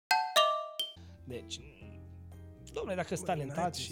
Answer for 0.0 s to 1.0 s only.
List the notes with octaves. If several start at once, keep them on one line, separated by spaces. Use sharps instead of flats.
F#5 A5 G6
D#5 E5 D6 F7 G7
G7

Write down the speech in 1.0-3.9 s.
Deci, domnule, dacă sunt talentați și...